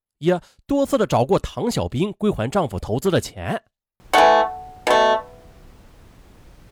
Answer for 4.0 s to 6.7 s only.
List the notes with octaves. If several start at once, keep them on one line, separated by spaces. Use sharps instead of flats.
E3 A3 F#5
B2 A3